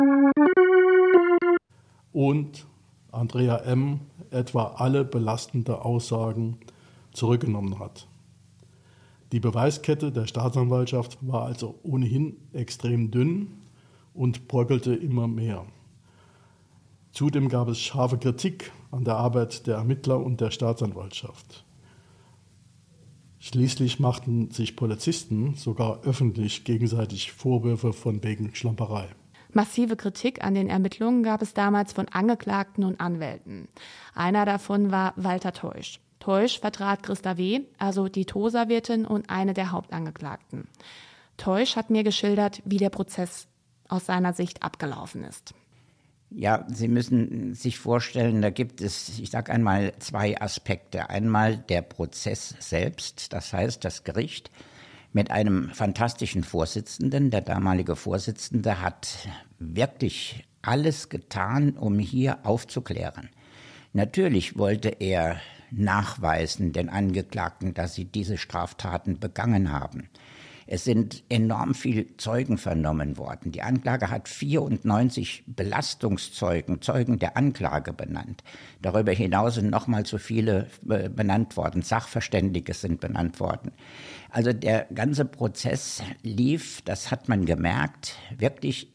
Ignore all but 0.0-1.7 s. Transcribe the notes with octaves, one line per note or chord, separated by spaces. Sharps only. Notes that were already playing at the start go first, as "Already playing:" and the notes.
Already playing: C#4
D4
F#4
F#4
F4
F4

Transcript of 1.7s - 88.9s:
Und Andrea M. etwa alle belastende Aussagen zurückgenommen hat. Die Beweiskette der Staatsanwaltschaft war also ohnehin extrem dünn und bröckelte immer mehr. Zudem gab es scharfe Kritik an der Arbeit der Ermittler und der Staatsanwaltschaft. Schließlich machten sich Polizisten sogar öffentlich gegenseitig Vorwürfe von wegen Schlamperei. Massive Kritik an den Ermittlungen gab es damals von Angeklagten und Anwälten. Einer davon war Walter Teusch. Teusch vertrat Christa W., also die Tosa-Wirtin und eine der Hauptangeklagten. Teusch hat mir geschildert, wie der Prozess aus seiner Sicht abgelaufen ist. Ja, Sie müssen sich vorstellen, da gibt es, ich sage einmal, zwei Aspekte. Einmal der Prozess selbst, das heißt das Gericht mit einem fantastischen Vorsitzenden. Der damalige Vorsitzende hat wirklich alles getan, um hier aufzuklären. Natürlich wollte er nachweisen den Angeklagten, dass sie diese Straftaten begangen haben. Es sind enorm viele Zeugen vernommen worden. Die Anklage hat 94 Belastungszeugen, Zeugen der Anklage benannt. Darüber hinaus sind nochmal so viele äh, benannt worden. Sachverständige sind benannt worden. Also der ganze Prozess lief, das hat man gemerkt, wirklich